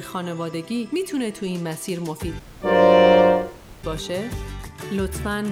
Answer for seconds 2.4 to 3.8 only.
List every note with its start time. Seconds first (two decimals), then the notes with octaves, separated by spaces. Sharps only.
2.64 G2 F#3 F4 A#4 C5 D5